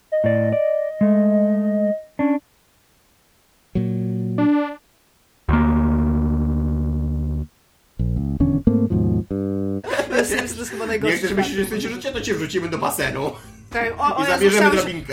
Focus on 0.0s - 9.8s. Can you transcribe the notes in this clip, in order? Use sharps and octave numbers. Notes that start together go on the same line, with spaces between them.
D#5
A2 D5
D5
G#3 A3
C#4 D4
A#2 F#3
D4
D2 A#3
A#1
C#2
D#1 E2 D3 C#4
G#2 A3 A#3 C4
D#2 G#2 B2 F3
G2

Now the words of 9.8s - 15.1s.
To jest, to jest chyba Nie najgorszy chcesz świat. myśleć o sensie życia, to cię wrzucimy do basenu. Tak, o, o I Jezu, zabierzemy chciałeś, drabinkę.